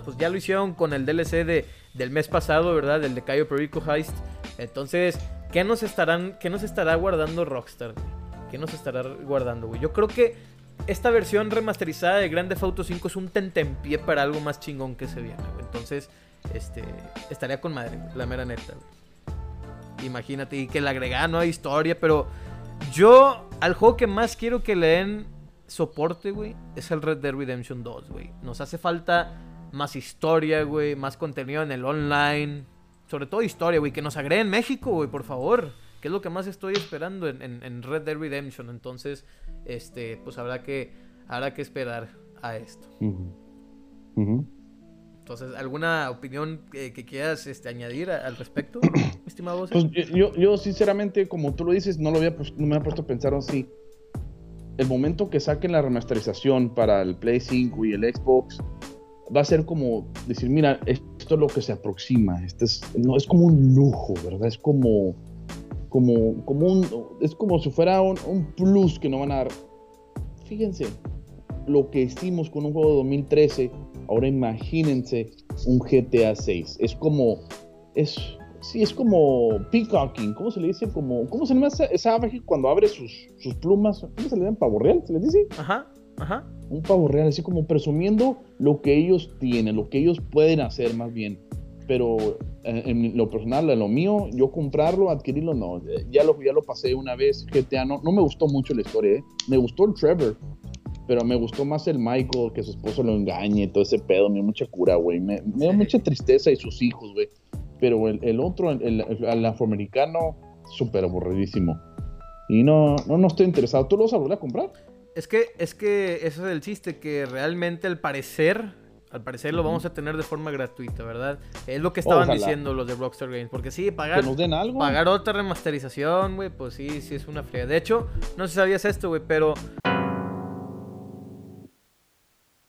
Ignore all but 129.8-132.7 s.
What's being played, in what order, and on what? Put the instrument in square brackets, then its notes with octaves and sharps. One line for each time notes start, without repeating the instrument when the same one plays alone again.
[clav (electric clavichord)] G#1 F#2 C3 F#3 B4 F5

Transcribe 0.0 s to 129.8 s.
Pues ya lo hicieron con el DLC de, del mes pasado, ¿verdad? Del de Cayo Perico Heist. Entonces, ¿qué nos qué nos estará guardando Rockstar? ¿Qué nos estará guardando, güey? Yo creo que esta versión remasterizada de Grand Theft Auto 5 es un tentempié para algo más chingón que se viene, güey. Entonces, este, estaría con madre, la mera neta, güey. Imagínate, y que le agregaran nueva historia, pero yo al juego que más quiero que le den soporte, güey, es el Red Dead Redemption 2, güey. Nos hace falta más historia, güey, más contenido en el online. Sobre todo historia, güey, que nos agreguen México, güey, por favor. Que es lo que más estoy esperando en, Red Dead Redemption. Entonces, este, pues habrá que, habrá que esperar a esto. Ujú. Entonces, ¿alguna opinión que, que quieras este, añadir a- al respecto, estimado? Pues yo, yo sinceramente, como tú lo dices, no lo había no me había puesto a pensar así. El momento que saquen la remasterización para el Play 5 y el Xbox va a ser como decir, mira, esto esto es lo que se aproxima. Este es, no, es como un lujo, ¿verdad? Es como, como, como un, es como si fuera un, un plus que no van a dar. Fíjense, lo que hicimos con un juego de 2013, ahora imagínense un GTA 6. Es como, es, sí, es como peacocking, ¿cómo se le dice? Como, ¿Cómo se llama esa, ave cuando abre sus, sus plumas? ¿Cómo se le llama? ¿Pavo real? ¿Se le dice? Ajá, ajá. Un pavo real, así como presumiendo lo que ellos tienen, lo que ellos pueden hacer más bien. Pero eh, en lo personal, en lo mío, yo comprarlo, adquirirlo, no. Ya lo, ya lo pasé una vez, GTA, no, no me gustó mucho la historia, ¿eh? Me gustó el Trevor, pero me gustó más el Michael, que su esposo lo engañe, todo ese pedo, me dio mucha cura, güey. Me, me dio mucha tristeza y sus hijos, güey. Pero el, el otro, el, el, afroamericano, súper aburridísimo. Y no, no, no estoy interesado. ¿Tú lo vas a volver a comprar? Es que, es que eso es el chiste, que realmente al parecer, al parecer lo vamos a tener de forma gratuita, ¿verdad? Es lo que estaban diciendo los de Rockstar Games. Porque sí, pagar, que nos den algo. pagar otra remasterización, güey, pues sí, sí es una fría. De hecho, no sé si sabías esto, güey, pero